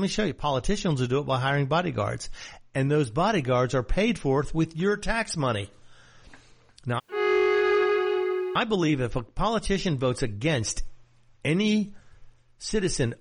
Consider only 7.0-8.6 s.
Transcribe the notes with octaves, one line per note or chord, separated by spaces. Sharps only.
F#4 G#4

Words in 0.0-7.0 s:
me show you. Politicians will do it by hiring bodyguards. And those bodyguards are paid for with your tax money. Now,